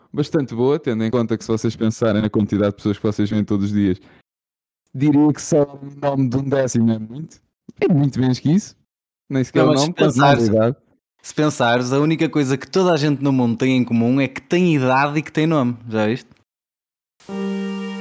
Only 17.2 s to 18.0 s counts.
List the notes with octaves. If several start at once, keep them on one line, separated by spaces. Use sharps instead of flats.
G3 A#4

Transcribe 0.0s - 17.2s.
bastante boa, tendo em conta que se vocês pensarem na quantidade de pessoas que vocês veem todos os dias, diria que só o nome de um décimo é muito. É muito menos que isso. Nem sequer Não, o nome, pensares- se pensares, a única coisa que toda a gente no mundo tem em comum é que tem idade e que tem nome, já viste?